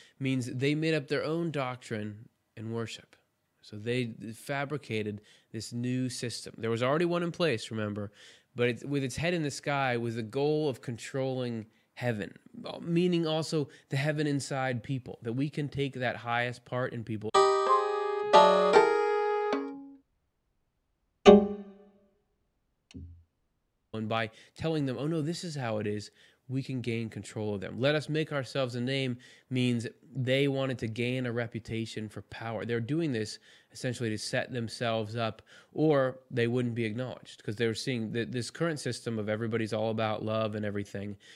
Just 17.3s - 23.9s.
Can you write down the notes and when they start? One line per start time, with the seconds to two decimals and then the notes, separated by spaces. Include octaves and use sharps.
17.35 D#4 G4 B5
17.67 G#4 C5
18.33 F#3 D4 D#4 E5 F5 A5
18.73 E4 G4 A4 A#4
19.53 C#4
21.26 G3 G#3 F#4 G4 D5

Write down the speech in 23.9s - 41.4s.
and by telling them, oh no, this is how it is, we can gain control of them. Let us make ourselves a name means they wanted to gain a reputation for power. They're doing this essentially to set themselves up, or they wouldn't be acknowledged because they were seeing that this current system of everybody's all about love and everything